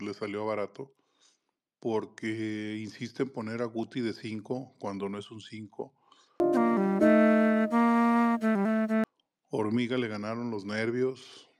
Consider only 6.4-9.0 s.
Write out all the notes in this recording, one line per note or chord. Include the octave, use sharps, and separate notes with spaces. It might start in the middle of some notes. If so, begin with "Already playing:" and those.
Already playing: D4 D#4 F4
C4
A#3
G3
A3 D#4
A#3
A3
G3
A3
A3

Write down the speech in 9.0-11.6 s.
Hormiga le ganaron los nervios.